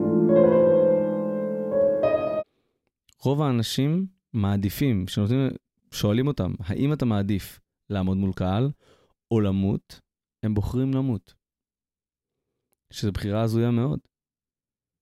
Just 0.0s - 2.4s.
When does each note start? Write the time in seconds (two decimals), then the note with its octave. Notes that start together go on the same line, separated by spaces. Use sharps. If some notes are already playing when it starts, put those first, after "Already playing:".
Already playing: G#2 E3 A3 D4 F4
0.29 C#5
0.36 C5
0.44 B4
0.52 C5
1.71 C#5
2.03 D#5